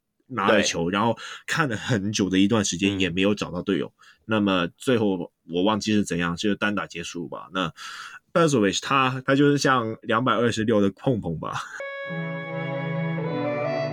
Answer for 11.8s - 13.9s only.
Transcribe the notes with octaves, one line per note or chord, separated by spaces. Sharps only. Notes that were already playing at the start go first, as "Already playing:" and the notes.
Already playing: C#5
C#3 E3
C#3 E3
A4
B2 D3 B4
D5
E5